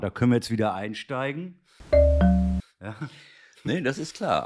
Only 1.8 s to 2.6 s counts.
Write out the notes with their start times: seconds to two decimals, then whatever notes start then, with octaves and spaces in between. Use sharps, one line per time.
1.93 D2 D5
2.21 F#3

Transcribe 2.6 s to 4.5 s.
Ja. Nee, das ist klar.